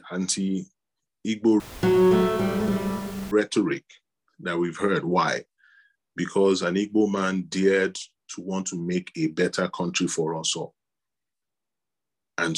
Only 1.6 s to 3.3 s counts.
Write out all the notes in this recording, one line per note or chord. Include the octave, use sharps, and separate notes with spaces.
F#3
A3
G3
A3
G3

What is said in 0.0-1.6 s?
anti Igbo